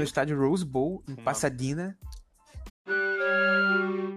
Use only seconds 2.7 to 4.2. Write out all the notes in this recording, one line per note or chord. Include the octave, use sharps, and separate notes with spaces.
G3 F#6
C#5 F6
F#4